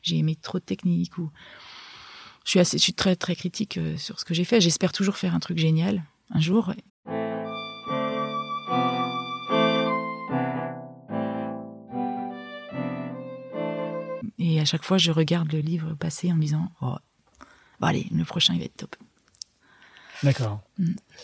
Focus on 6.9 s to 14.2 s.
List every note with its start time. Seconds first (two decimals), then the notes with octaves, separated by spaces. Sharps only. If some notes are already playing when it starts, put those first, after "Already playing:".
7.06 A2 E3 A3 C4
7.46 D6
7.86 D3 A3 C4 D6
8.67 C3 F3 B3 D6
9.48 E3 A3 C4 D6
9.89 C6
10.29 C3 E3 B3 D4
11.09 A2 E3 G3 C4
11.90 B2 G3 B3 G5
12.31 D5
12.71 C3 F3 B3 D4 E5
13.12 C5
13.52 E3 A3 D4 C5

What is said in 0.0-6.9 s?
aimé trop de technique ou je suis assez, je suis très très critique euh, sur ce que j'ai fait. J'espère toujours faire un truc génial un jour,